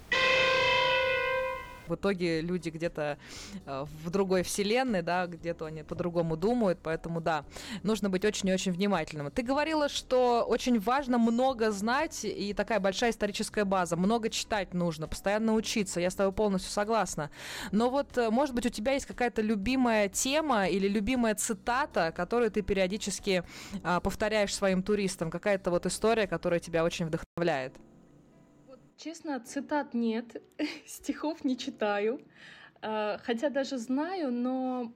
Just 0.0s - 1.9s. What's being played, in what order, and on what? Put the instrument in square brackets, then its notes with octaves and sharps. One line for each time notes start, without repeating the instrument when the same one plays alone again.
[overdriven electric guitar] B4 C5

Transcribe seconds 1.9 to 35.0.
в итоге люди где-то э, в другой вселенной, да, где-то они по-другому думают, поэтому да, нужно быть очень и очень внимательным. Ты говорила, что очень важно много знать и такая большая историческая база, много читать нужно, постоянно учиться, я с тобой полностью согласна. Но вот, э, может быть, у тебя есть какая-то любимая любимая тема или любимая цитата, которую ты периодически а, повторяешь своим туристам? Какая-то вот история, которая тебя очень вдохновляет? Вот, честно, цитат нет, стихов не читаю, а, хотя даже знаю, но